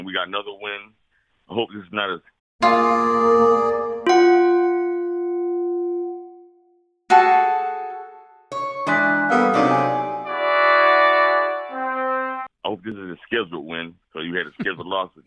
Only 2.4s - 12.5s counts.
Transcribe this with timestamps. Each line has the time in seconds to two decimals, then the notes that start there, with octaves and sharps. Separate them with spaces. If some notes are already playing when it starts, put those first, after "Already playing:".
2.62 A#3 F4 G#4 D5
4.07 F4 F#5
7.10 F#4 G#4 A4 A5
8.52 C#5
8.87 E3 G#3 D4 D5 A#5 C6 F#6 B6
9.30 G3 A#3 B3 A4 F5 D#6 E6
9.54 C3 F#3 C4 D#4 D5
9.71 G#5
10.26 E4 F#4 G#4 D5
11.71 C4